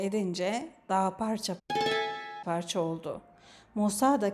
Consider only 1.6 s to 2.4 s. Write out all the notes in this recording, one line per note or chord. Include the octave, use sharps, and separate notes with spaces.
G#5
A4
A5
E5
G#5